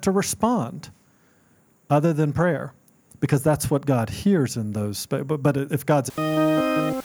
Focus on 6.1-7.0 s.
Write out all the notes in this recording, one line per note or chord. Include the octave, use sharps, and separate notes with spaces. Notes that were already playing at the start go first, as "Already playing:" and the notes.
D#3 D#5
D#4
C4
D#3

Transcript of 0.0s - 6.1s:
to respond other than prayer because that's what God hears in those. But, but if God's